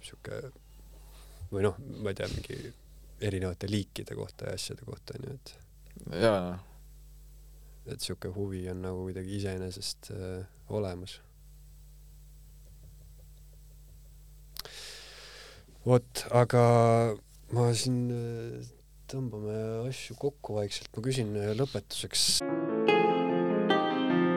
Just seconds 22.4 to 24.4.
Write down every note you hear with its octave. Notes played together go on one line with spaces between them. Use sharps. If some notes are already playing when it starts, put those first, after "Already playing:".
Already playing: D#3 C#4 F4
E3
A3
F3 G#4
C4
F3
G#3
D#4 G4
C4
F3